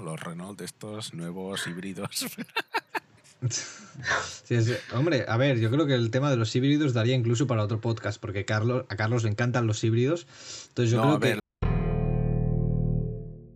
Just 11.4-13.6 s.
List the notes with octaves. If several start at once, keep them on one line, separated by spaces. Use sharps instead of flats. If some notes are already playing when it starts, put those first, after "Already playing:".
D#1 F3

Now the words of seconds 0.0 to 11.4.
Los Renault estos nuevos híbridos. Sí, es- hombre, a ver, yo creo que el tema de los híbridos daría incluso para otro podcast, porque Carlos, a Carlos le encantan los híbridos. Entonces yo no, creo a ver, que.